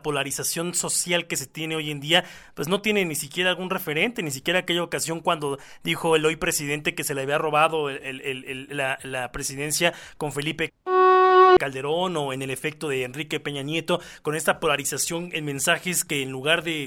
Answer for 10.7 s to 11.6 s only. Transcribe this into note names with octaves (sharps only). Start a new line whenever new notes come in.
F#4